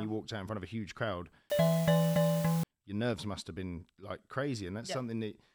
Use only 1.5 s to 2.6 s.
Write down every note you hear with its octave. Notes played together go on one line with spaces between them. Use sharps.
D5
E3 E5
E3 D5
E3 D5
E3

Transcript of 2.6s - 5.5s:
your nerves must have been like crazy, and that's Yeah. something that.